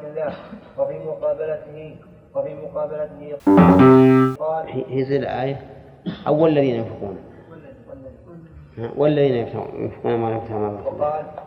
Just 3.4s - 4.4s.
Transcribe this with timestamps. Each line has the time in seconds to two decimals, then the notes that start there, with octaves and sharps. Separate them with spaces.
3.47 G2
3.58 F2
3.68 F#2
3.79 C3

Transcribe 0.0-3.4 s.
الله وفي مقابلته وفي مقابلته